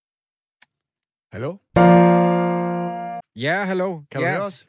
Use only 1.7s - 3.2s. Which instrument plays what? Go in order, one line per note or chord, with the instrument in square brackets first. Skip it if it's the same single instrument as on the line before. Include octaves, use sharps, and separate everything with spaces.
[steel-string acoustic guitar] F3 [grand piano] A#3 D5 F5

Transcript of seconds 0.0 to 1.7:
Hallo?